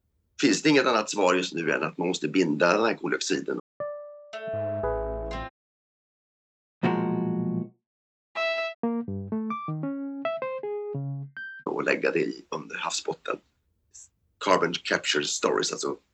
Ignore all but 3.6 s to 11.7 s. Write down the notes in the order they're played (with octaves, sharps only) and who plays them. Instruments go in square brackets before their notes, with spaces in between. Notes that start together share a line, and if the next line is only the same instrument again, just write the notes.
[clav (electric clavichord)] D5
[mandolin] A3
[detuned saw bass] G#2
[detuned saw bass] A1 [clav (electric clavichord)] G#4 B4
[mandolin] C4 F4
[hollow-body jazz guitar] B1 A#2 F3 G#3 F#4 A#4
[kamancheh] E5
[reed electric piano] A#3
G2
A3
D6
D#3
C#4
E5
C5
G#4
C#3
G6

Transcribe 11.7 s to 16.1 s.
och lägga det under havsbotten carbon capture stories, alltså